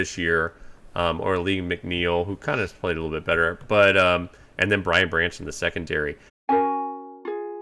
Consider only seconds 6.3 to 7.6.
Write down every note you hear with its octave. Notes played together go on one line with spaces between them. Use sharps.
C#4 F#4 A#4 G#5
F4 G#4